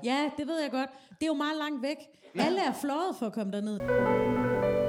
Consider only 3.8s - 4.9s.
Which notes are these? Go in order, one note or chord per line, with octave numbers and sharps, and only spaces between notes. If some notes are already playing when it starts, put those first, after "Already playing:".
Already playing: B2 C#5
B4
G3 B3 D4
A4
B2
A4
B4
G3 B3 D4
D5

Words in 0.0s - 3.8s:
Ja, det ved jeg godt. Det er jo meget langt væk. Alle er fløjet for at komme derned.